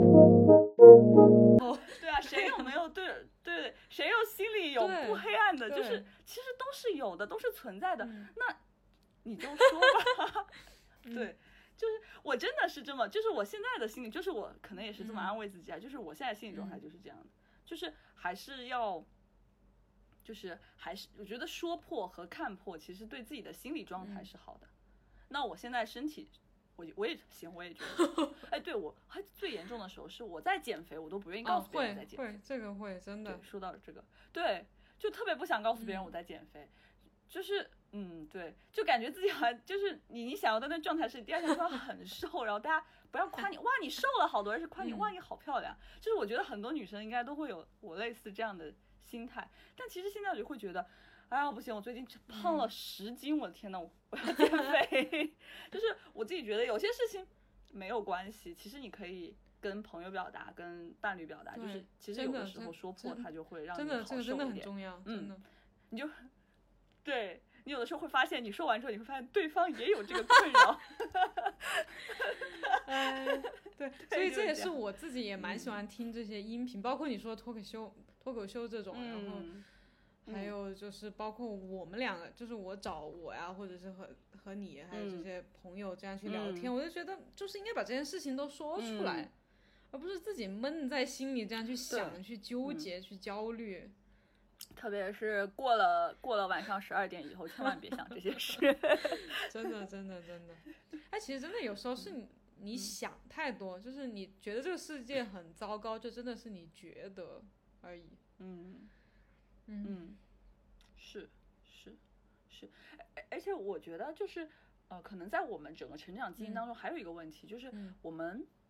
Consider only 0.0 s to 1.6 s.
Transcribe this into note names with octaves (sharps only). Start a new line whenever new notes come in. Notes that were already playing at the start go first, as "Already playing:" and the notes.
Already playing: G#2 F3 A#3
D#4
D#4 G#4
A#2 G#3 F4 A#4
D#4 G#4